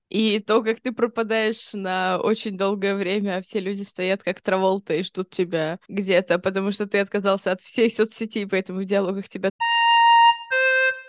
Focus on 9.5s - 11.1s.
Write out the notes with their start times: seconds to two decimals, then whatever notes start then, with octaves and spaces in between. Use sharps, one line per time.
9.60 A#5
10.51 C5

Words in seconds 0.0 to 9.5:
И то, как ты пропадаешь на очень долгое время, а все люди стоят как Траволта и ждут тебя где-то, потому что ты отказался от всей соцсети, поэтому в диалогах тебя